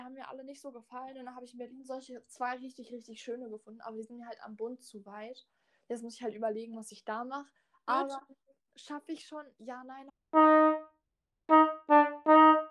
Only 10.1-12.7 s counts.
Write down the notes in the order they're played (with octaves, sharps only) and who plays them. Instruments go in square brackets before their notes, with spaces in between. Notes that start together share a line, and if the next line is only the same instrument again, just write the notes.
[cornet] D#4
D#4
D4
D#4